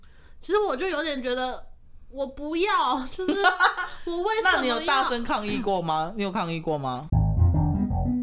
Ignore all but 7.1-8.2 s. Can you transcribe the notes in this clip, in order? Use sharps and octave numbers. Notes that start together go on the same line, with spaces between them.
G#1
F2 A#2 F3
F1 D#3 D4
G3 G#3 A#3 B3
F1
B3